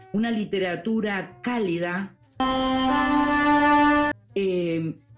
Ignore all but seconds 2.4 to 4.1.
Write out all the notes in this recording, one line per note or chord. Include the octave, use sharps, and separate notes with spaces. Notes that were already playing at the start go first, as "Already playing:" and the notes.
Already playing: C4
D4
D4
D4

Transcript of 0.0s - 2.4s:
Una literatura cálida,